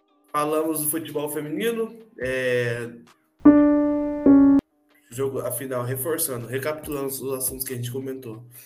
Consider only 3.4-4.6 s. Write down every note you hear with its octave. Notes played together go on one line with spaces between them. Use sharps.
D4
C#4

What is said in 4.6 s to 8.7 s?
jogo, afinal, reforçando, recapitulando os assuntos que a gente comentou.